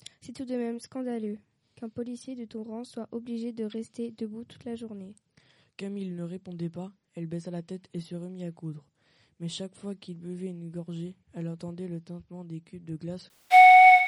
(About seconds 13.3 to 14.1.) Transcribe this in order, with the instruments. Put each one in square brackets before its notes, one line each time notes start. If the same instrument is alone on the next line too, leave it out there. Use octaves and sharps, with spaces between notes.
[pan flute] F#5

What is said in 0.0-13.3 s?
C'est tout de même scandaleux qu'un policier de ton rang soit obligé de rester debout toute la journée. Camille ne répondait pas, elle baissa la tête et se remit à coudre mais chaque fois qu'il buvait une gorgée, elle entendait le tintement des cubes de glace